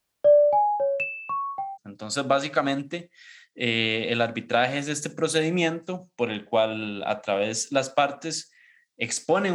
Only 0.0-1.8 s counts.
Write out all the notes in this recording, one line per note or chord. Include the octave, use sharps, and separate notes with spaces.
D5
G#5
C#5
E7
C#6
G5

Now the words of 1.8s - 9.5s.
Entonces, básicamente, eh, el arbitraje es este procedimiento por el cual a través las partes exponen